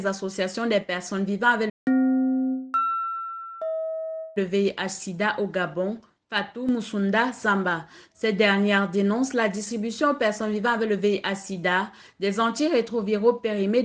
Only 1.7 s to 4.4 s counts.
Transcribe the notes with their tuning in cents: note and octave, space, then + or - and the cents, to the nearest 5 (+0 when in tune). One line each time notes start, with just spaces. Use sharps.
C4 -5
E6 +35
E5 -45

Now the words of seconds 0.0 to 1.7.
associations des personnes vivant avec